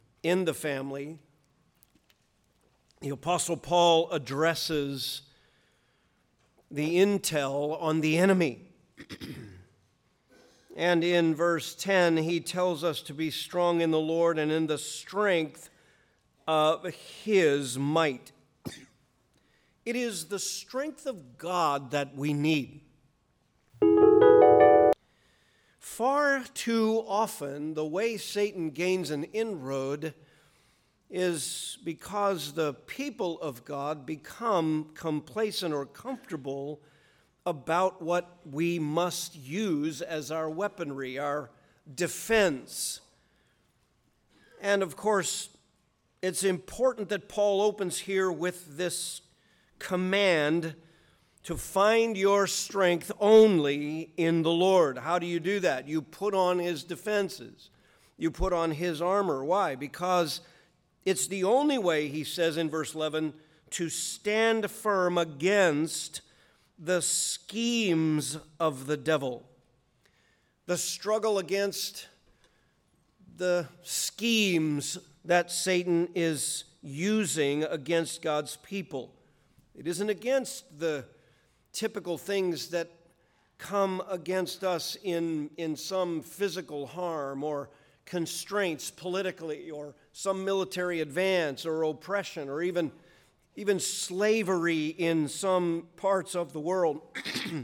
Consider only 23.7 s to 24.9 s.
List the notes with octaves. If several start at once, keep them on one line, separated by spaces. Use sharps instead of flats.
E4 G#4
G#4
F#4 A4
G#4 B4
D5 F#5
D5 F#5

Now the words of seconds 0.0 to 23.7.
in the family, the Apostle Paul addresses the intel on the enemy. And in verse 10, he tells us to be strong in the Lord and in the strength of his might. It is the strength of God that we need.